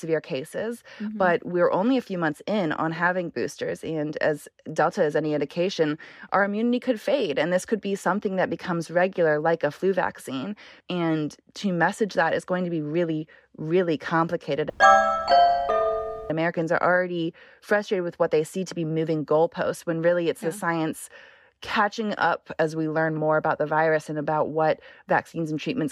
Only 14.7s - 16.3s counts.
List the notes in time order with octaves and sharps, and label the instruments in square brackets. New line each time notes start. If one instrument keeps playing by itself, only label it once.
[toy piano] D5 E5 G5 D6 E6
C#5 F5 G#5
A4 E5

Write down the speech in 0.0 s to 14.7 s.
severe cases. Mm-hmm. But we're only a few months in on having boosters, and as Delta is any indication, our immunity could fade, and this could be something that becomes regular, like a flu vaccine. And to message that is going to be really, really complicated.